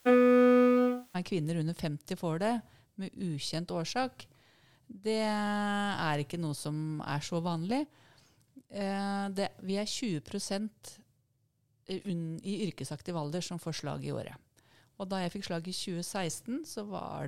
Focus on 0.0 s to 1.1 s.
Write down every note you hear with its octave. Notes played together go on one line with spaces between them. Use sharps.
B3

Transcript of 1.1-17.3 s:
er kvinner under 50 får det, med ukjent årsak, det er ikke noe som er så vanlig. Eh, det, vi er 20 unn- i yrkesaktiv alder som får slag i året. Og da jeg fikk slag i 2016, så var